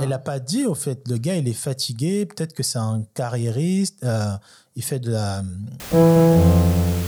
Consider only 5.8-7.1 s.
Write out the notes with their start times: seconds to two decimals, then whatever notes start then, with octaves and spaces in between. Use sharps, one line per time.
5.93 E3
6.33 F2